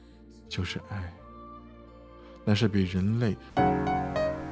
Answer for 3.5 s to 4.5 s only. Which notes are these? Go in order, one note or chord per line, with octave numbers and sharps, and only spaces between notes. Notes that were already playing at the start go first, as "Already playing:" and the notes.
D#2 C#3 F#3 F#5
F#5
D#5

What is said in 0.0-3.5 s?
就是爱。那是比人类